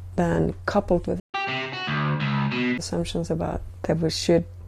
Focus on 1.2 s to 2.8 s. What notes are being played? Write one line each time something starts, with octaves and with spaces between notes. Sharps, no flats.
G4
C3
F#4
D2
C#2
B2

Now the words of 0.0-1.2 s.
then coupled with